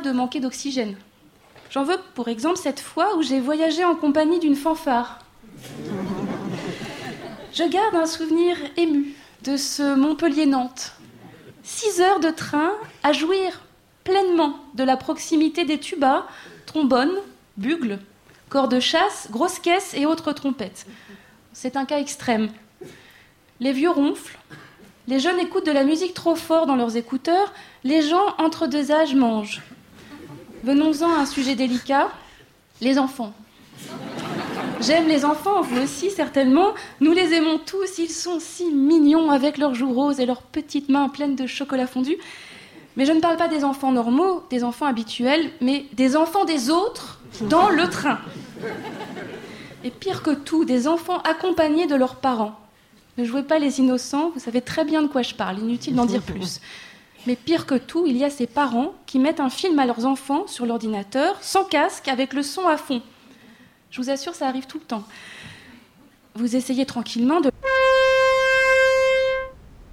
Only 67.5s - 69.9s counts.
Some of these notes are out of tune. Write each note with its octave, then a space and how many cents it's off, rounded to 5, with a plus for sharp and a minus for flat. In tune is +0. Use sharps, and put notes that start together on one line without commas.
C5 +10